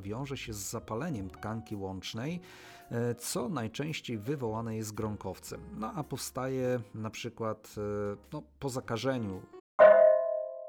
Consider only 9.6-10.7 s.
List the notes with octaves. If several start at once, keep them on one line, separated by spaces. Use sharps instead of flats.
C5 D#5 E5 B5 C6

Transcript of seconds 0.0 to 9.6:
wiąże się z zapaleniem tkanki łącznej, e, co najczęściej wywołane jest gronkowcem. No a powstaje na przykład e, no, po zakażeniu